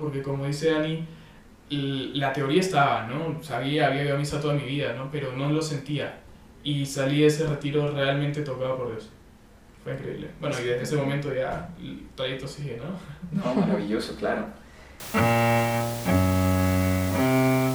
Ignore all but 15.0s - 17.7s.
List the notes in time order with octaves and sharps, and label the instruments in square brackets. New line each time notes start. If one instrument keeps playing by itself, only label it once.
[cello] A#2
F#2
C3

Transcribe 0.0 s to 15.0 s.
Porque como dice Dani, la teoría estaba, ¿no? Sabía, había ido a misa toda mi vida, ¿no? Pero no lo sentía. Y salí de ese retiro realmente tocado por Dios. Fue increíble. Bueno, y desde ese momento ya el trayecto sigue, ¿no? No, maravilloso, claro.